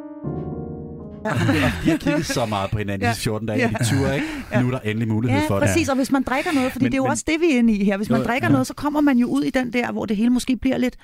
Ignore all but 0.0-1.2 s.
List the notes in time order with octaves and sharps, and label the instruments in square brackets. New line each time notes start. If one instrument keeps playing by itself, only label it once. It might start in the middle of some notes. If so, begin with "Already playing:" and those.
Already playing: [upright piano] D4 D#4
[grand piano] F1 D#2 D3 [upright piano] F4
[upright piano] F#4
A#3
G#3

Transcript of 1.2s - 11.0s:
Ja. De har kigget så meget på hinanden ja. i 14 dage, ja. de tur, ikke? Ja. Nu er der endelig mulighed ja, for det. præcis. Og hvis man drikker noget, fordi men, det er jo men, også det, vi er inde i her. Hvis man jo, drikker ja. noget, så kommer man jo ud i den der, hvor det hele måske bliver lidt,